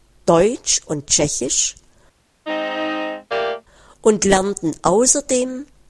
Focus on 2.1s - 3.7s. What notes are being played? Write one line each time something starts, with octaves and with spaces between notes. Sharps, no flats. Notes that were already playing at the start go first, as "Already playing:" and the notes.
G#2 C4 D#4
A#2 A3 A#3 G4 D5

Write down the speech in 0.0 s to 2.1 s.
Deutsch und Tschechisch